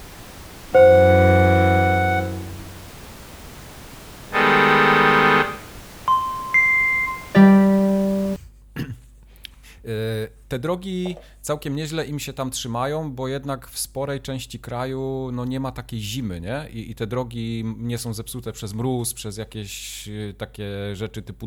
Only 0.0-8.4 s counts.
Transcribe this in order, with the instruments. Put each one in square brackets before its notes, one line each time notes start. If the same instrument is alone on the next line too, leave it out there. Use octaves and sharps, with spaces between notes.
[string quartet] F#2 E3 [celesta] C5 [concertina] F#5
[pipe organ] D#3 G3 G#3 B3 G#4 A4
[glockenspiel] C6
C7
[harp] G3 G4 D5